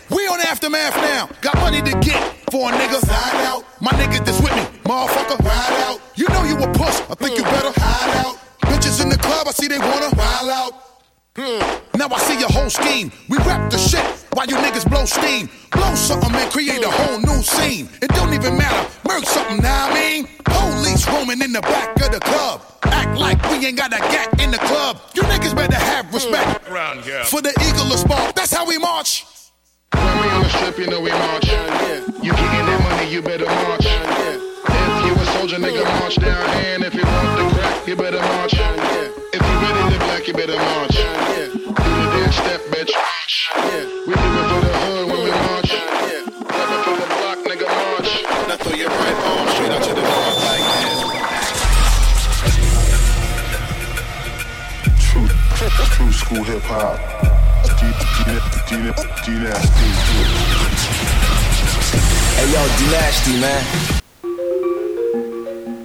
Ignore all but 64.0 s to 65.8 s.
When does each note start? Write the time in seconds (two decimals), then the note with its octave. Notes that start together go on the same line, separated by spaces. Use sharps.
64.24 F4
64.38 C5
64.51 F#4
64.63 F4
64.77 G#4
64.97 A#4
65.14 A#3
65.32 F4
65.46 C#5
65.66 A#3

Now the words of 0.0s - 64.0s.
We on aftermath now. Got money to get for a nigga. Side out. My nigga that's with me, motherfucker. Ride out. You know you a puss. I think you mm. better scheme. We rap the shit while you niggas blow steam. Blow something and create a whole new scene. It don't even matter. Murk something, now I mean. Police roaming in the back of the club. Act like we ain't got a gat in the club. You niggas better have respect. Round, yeah. For the eagle of spark, that's how we march. When we on the strip, you know we march. You getting that money, you better march. If you a soldier, nigga, march down. And if you want the crack, you better march. If you ready to black, you better march. Do the dance step, bitch. We do it for the hood when we march. Rapping for the block, nigga, march. Now throw your right arm straight out to the front like this. True, true school hip hop. Hey yo, D-Nasty, man.